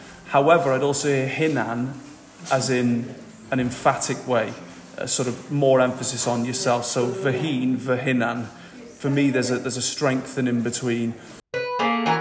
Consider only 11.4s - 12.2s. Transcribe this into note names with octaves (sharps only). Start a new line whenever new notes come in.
B4
A3 A#3 G#4
E3 F#4 A#4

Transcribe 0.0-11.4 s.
However, I'd also hear hinan as in an emphatic way, a sort of more emphasis on yourself. So vahin, vahinan. For me, there's a, there's a strengthening between